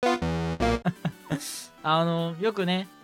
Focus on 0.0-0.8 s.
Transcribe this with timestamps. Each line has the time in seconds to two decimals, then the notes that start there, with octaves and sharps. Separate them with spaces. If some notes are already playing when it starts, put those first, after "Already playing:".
0.03 B3 F4
0.22 E2
0.60 B1 A#2 A#3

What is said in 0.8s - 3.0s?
あの、よくね、